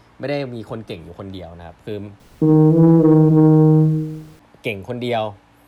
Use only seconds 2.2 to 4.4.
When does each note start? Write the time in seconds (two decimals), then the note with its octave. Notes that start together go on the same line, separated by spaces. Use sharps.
2.41 D#3
2.71 E3
3.01 D#3
3.31 D#3